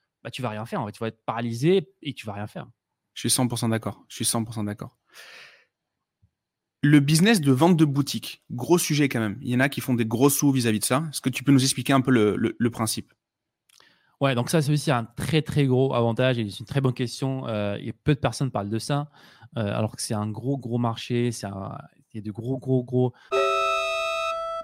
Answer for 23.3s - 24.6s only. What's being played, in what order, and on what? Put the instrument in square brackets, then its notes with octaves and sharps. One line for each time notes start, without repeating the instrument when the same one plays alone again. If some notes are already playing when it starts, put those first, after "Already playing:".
[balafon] G4 C#5 [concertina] E5 [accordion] D#6 E6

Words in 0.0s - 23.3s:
bah, tu vas rien faire. En fait, tu vas être paralysé et tu vas rien faire. Je suis 100% d'accord. Je suis 100% d'accord. Le business de vente de boutique, gros sujet quand même. Il y en a qui font des gros sous vis-à-vis de ça. Est-ce que tu peux nous expliquer un peu le principe? Ouais, donc ça, c'est aussi un très, très gros avantage et c'est une très bonne question. Euh, et peu de personnes parlent de ça, euh, alors que c'est un gros, gros marché, il y a de gros, gros, gros,